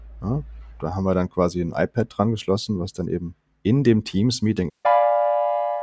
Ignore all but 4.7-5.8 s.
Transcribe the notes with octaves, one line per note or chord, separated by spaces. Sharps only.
D5 F5 G#5 B5